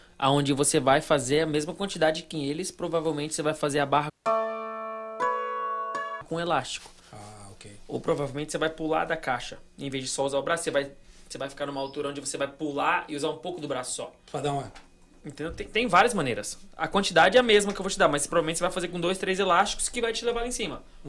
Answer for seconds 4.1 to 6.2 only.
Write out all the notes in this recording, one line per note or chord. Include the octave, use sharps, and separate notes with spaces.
A3 D5
B4 C#5
C#5